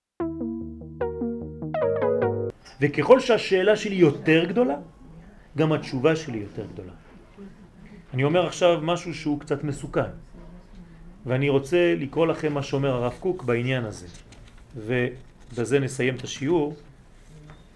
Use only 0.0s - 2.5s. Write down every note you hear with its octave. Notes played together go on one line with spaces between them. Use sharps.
D#2 E4
A#3
D#2
D#3
D#2 F#4 A#4
A#3
D#2
D#3
D#5
G#2 A#4 C#5
C#5
A#3 G#4 B4
G#2 F#4 A#4